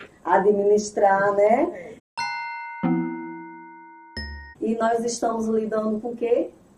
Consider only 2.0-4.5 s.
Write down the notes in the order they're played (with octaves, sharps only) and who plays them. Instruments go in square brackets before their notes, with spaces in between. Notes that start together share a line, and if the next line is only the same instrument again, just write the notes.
[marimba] G#5 B5 [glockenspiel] A#5 F#6 C7
[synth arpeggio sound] F3 B3 C4 [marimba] E4
[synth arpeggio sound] D2 [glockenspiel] A#6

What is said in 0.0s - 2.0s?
administrar, né?